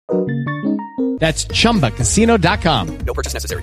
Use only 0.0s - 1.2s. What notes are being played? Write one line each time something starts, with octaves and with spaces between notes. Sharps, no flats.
F#3 D4 F#4 A#4 B4 D#5
C#3 A#3 A6
D3 D4 C#6 A6
G#3 C#4 D#4
A#5
C4 A#4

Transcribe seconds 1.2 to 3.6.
That's chumbacasino.com. No purchase necessary.